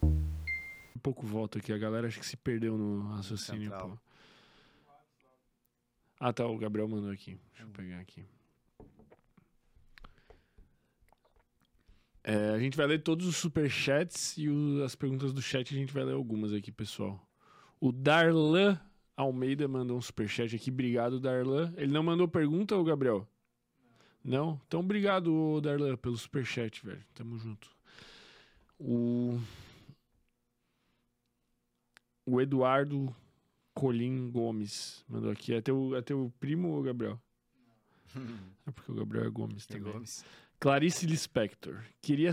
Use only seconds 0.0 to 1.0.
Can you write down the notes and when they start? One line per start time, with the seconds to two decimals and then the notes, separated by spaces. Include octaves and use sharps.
0.03 D#2
0.47 C7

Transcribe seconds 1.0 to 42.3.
pouco voto aqui. A galera acho que se perdeu no raciocínio. Central. Pô. Ah, tá. O Gabriel mandou aqui. Deixa eu pegar aqui. É, a gente vai ler todos os superchats e o- as perguntas do chat a gente vai ler algumas aqui, pessoal. O Darlan Almeida mandou um superchat aqui. Obrigado, Darlan. Ele não mandou pergunta, ô Gabriel? Não? Então, obrigado, Darlan, pelo superchat, velho. Tamo junto. O... O Eduardo Colim Gomes mandou aqui. É teu, é teu primo, ô Gabriel? É porque o Gabriel é Gomes também. Gomes. Clarice Lispector. Queria